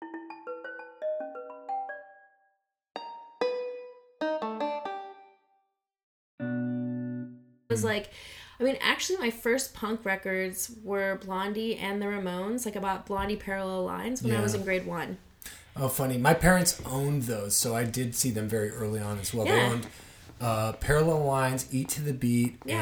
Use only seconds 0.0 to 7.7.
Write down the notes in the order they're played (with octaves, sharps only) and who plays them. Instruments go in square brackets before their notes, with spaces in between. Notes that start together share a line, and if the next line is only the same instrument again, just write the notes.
[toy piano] E4
E4
A5
B4
C5
A5
D#5
C#4
B4
B5
G5
D5
[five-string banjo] A#5
B4
D#4
A3
D4
G4
[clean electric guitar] B2 D4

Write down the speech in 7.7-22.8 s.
was like I mean, actually, my first punk records were Blondie and the Ramones. Like, I bought Blondie Parallel Lines when I was in grade one. Oh, funny. My parents owned those, so I did see them very early on as well. They owned uh, Parallel Lines, Eat to the Beat, Yeah.